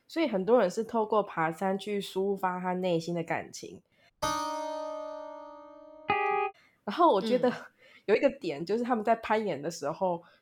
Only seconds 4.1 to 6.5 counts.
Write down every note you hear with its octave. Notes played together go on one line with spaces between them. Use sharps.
D4 D#4
G4 G#4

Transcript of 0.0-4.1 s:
所以很多人是透过爬山去抒发他内心的感情，